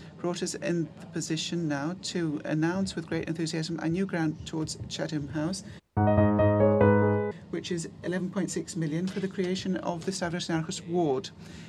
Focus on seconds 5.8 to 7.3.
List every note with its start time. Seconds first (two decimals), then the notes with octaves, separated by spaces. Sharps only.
5.97 G#2 F#5
6.07 D#5
6.17 G#2 D#5
6.39 G#2 D#5
6.60 G#3 C#5
6.81 G#2 B4
7.02 G#3